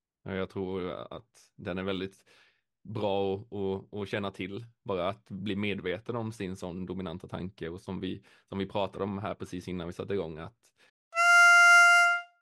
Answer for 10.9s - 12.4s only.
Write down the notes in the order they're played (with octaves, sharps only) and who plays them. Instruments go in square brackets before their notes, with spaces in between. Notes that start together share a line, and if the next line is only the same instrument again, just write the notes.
[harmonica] F5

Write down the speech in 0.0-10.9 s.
jag tror att den är väldigt bra att, att, känna till, bara att bli medveten om sin sån dominanta tanke och som vi, som vi pratade om här precis innan vi satte igång, att,